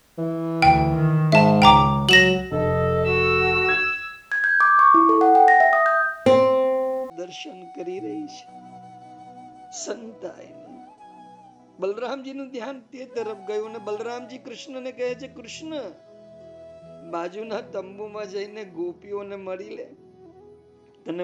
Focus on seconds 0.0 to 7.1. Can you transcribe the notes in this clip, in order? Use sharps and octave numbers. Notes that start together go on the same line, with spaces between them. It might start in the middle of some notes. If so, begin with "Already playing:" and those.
E3
D2 G5
D#3
G#2 E5 A5
C#2 G5 A#5 D6
F#3 A#6 E7 F#7
F1 A4 D#5
F#4 E6
G#6
G#6
G6
D6
C#6
E4
A4
F#5
G5
A#6
E5
D#6
G6
C4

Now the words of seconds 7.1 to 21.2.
દર્શન કરી રહી છે સંતાઈને બલરામજીનું ધ્યાન તે તરફ ગયું અને બલરામજી કૃષ્ણને કહે છે કૃષ્ણ બાજુના તંબુમાં જઈને ગોપીઓને મળી લે. તને